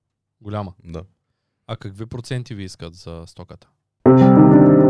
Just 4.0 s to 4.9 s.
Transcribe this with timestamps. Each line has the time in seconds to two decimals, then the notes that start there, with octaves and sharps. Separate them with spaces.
4.06 C3
4.21 G3
4.37 D#3
4.51 D4